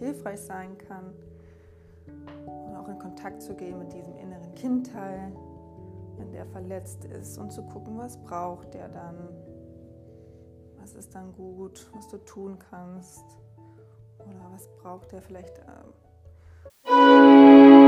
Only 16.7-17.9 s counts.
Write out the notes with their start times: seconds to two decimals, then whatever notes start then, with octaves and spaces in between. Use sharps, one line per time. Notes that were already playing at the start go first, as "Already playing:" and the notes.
16.89 C#4 E4 G#4 B4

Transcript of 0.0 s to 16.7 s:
hilfreich sein kann. Und auch in Kontakt zu gehen mit diesem inneren Kindteil wenn der verletzt ist und zu gucken, was braucht der dann, was ist dann gut, was du tun kannst oder was braucht der vielleicht, ähm,